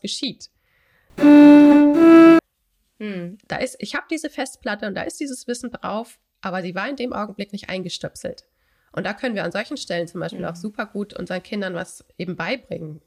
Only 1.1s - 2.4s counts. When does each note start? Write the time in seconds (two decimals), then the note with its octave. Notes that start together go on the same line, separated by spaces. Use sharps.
1.21 D4
1.98 E4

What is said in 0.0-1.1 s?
geschieht.